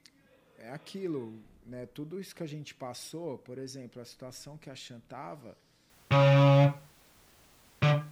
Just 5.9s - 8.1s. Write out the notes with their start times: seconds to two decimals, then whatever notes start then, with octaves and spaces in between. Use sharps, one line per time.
6.11 C#3
7.83 D3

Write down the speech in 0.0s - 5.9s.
É aquilo, né? Tudo isso que a gente passou, por exemplo, a situação que a Chan tava,